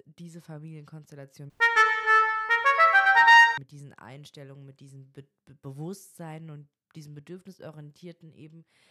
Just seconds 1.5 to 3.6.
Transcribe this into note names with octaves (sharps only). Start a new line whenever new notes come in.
A#4
A4
A4
A#4
C#5
E5
G5
G5
A#5
A#5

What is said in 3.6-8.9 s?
mit diesen Einstellungen, mit diesem Be Be Bewusstsein und diesem Bedürfnisorientierten eben